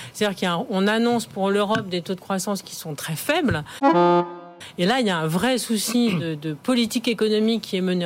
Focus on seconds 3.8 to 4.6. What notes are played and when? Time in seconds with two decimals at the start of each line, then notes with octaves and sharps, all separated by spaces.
3.82 C#4
3.88 E4
3.93 F3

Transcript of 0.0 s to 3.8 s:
C'est-à-dire qu'on annonce pour l'Europe des taux de croissance qui sont très faibles,